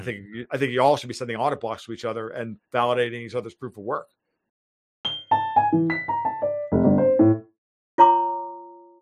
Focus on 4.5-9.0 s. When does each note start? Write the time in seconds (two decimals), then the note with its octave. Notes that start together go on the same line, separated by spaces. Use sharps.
5.05 G7
5.31 A5
5.56 G#5
5.72 E3
5.90 B6
6.08 A#5
6.25 A5
6.42 D5
6.72 F1
6.84 G1
6.98 C5
7.19 A2
7.98 F4 C#5 A#5 C6 D6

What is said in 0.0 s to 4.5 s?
I think I think you all should be sending audit blocks to each other and validating each other's proof of work.